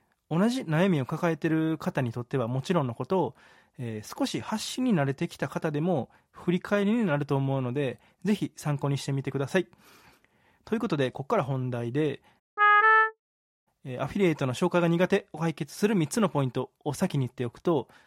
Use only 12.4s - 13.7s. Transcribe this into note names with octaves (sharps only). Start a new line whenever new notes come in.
G#4
A4